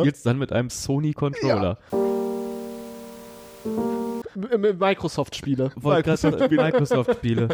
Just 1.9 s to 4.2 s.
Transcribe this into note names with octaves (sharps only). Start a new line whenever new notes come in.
G3 A#3
A3
G3 A#3